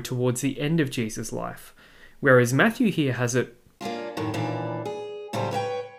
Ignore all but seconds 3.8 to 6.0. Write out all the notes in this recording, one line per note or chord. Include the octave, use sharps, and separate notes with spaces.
A#3 C#4 D4 F4
F#2 A2 D#3
D#2 A#2 E3 D4
G#4
A2 C#3 F#3 G3 G4 C5
B4 C#5 E5 G5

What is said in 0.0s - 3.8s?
towards the end of Jesus' life, whereas Matthew here has it